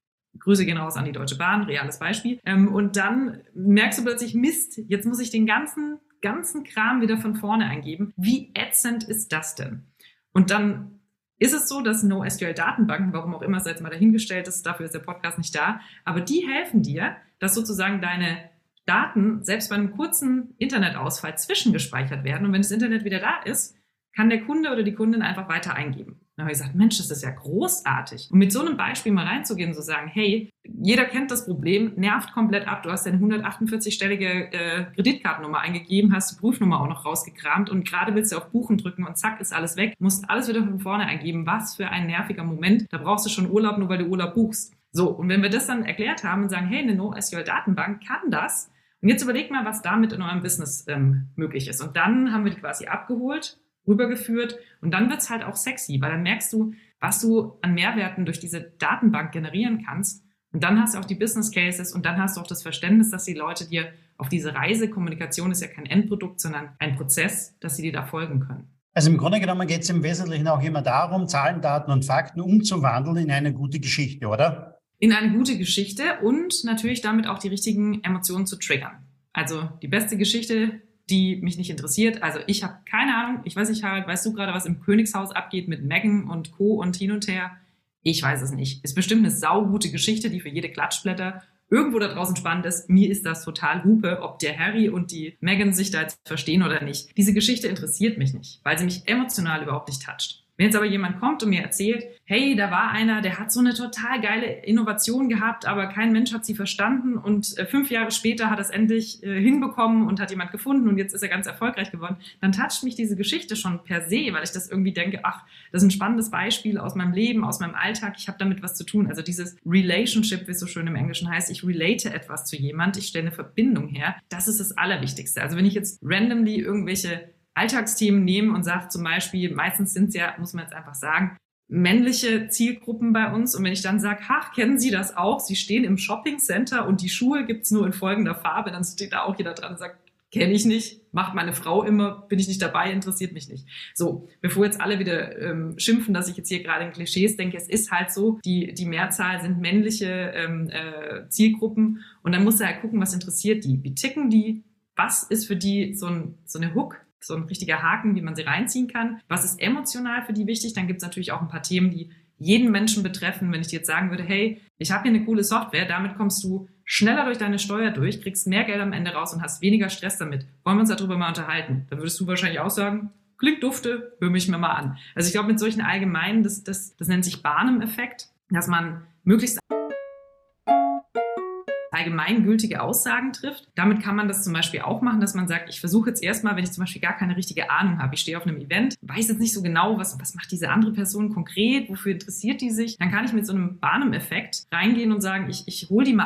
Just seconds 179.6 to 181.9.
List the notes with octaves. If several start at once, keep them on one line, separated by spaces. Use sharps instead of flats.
D4 A4 D#5 E5
C#5
C#4 E5 F5 G#5
A#4 F5
F#4
C#5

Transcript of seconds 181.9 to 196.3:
allgemeingültige Aussagen trifft. Damit kann man das zum Beispiel auch machen, dass man sagt, ich versuche jetzt erstmal, wenn ich zum Beispiel gar keine richtige Ahnung habe, ich stehe auf einem Event, weiß jetzt nicht so genau, was, was macht diese andere Person konkret, wofür interessiert die sich, dann kann ich mit so einem Barnum-Effekt reingehen und sagen, ich, ich hole die mal